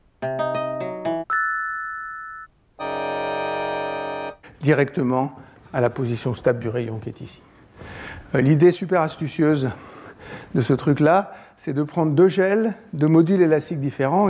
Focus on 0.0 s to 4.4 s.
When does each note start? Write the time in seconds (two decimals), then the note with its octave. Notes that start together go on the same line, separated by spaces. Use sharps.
0.22 C3
0.39 D#4
0.55 D#5
0.80 F#3
1.05 E3
1.30 E6 F#6 A6
2.80 F#2 C#3 D#4 D5 G5 D#6